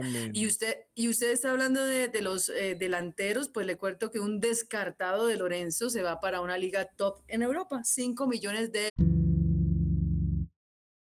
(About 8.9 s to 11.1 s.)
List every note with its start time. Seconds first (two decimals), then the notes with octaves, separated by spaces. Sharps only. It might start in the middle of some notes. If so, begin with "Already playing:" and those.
8.98 C#2 F#2 E3 F3